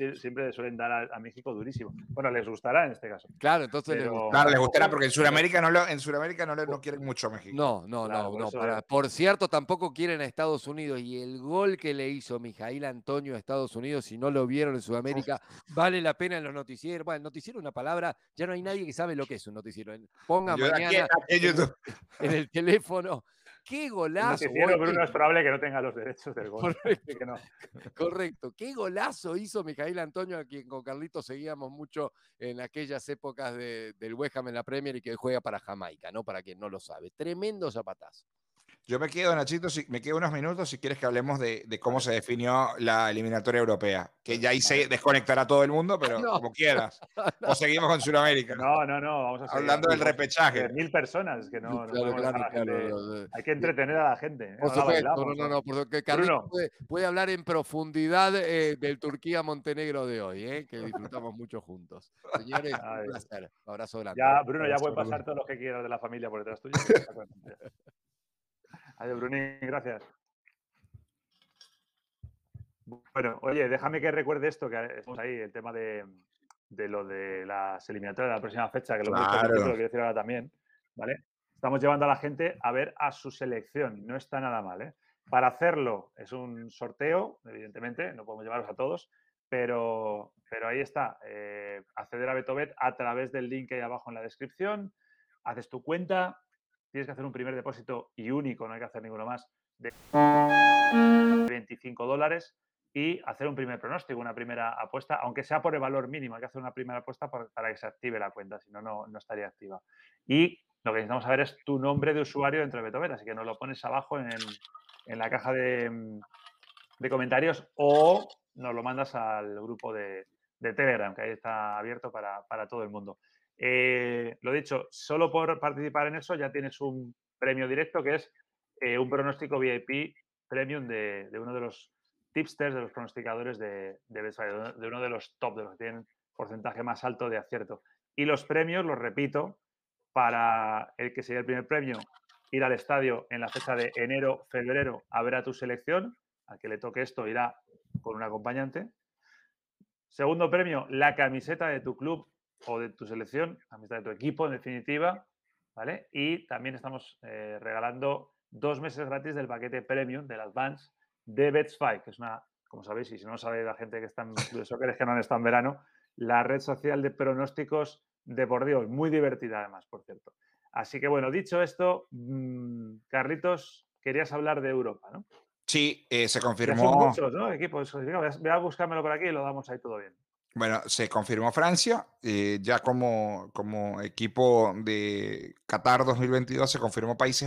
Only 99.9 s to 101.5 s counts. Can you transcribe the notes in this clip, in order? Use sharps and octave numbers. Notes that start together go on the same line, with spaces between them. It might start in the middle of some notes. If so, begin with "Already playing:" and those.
D3
G#5
A#3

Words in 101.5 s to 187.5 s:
25 dólares y hacer un primer pronóstico, una primera apuesta, aunque sea por el valor mínimo, hay que hacer una primera apuesta para que se active la cuenta, si no, no estaría activa. Y lo que necesitamos saber es tu nombre de usuario dentro de Betobet, así que nos lo pones abajo en, la caja de, comentarios o nos lo mandas al grupo de, Telegram, que ahí está abierto para, todo el mundo. Eh, lo dicho, solo por participar en eso ya tienes un premio directo, que es eh, un pronóstico VIP premium de, uno de los tipsters, de los pronosticadores de, de de uno de los top, de los que tienen porcentaje más alto de acierto. Y los premios, los repito, para el que sería el primer premio, ir al estadio en la fecha de enero, febrero a ver a tu selección. Al que le toque esto irá con un acompañante. Segundo premio, la camiseta de tu club o de tu selección, camiseta de tu equipo, en definitiva. ¿Vale? Y también estamos eh, regalando dos meses gratis del paquete premium del Advance de Bets5, que es una, como sabéis, y si no sabe la gente que está en de soccer es que no han estado en verano, la red social de pronósticos deportivos, muy divertida además, por cierto. Así que bueno, dicho esto, mm, Carlitos, querías hablar de Europa, ¿no? Sí, eh, se confirmó. muchos, ¿no? Equipos. Voy a buscármelo por aquí y lo damos ahí todo bien. Bueno, se confirmó Francia, eh, ya como, como equipo de Qatar 2022 se confirmó Países